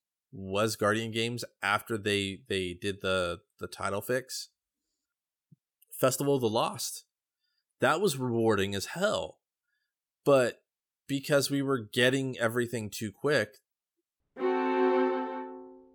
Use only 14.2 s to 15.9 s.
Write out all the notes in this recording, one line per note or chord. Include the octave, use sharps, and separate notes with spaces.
C4 F#4 A4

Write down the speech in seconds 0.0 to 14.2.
was Guardian Games after they they did the the title fix. Festival of the Lost. That was rewarding as hell. But because we were getting everything too quick,